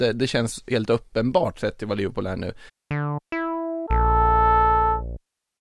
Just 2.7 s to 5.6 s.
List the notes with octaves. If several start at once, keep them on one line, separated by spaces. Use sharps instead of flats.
D3
E4
A#1 A4